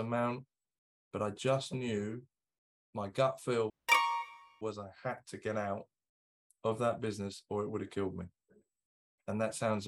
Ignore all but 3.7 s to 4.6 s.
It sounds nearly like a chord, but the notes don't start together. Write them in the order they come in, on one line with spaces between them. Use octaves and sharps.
A#5 D6 C#6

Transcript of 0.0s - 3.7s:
amount, but I just knew my gut feel